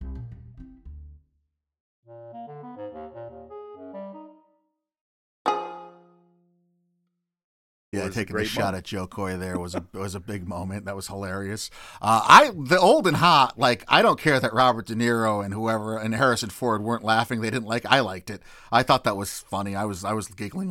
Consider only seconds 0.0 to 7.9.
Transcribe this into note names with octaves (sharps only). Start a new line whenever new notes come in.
C2
A#2
D#1
C4 E4
D2
A#2
A#3
D3
B3
G#2
D#2
A#2
D#2
G#4
F#2
G3
D#4
F3 G#4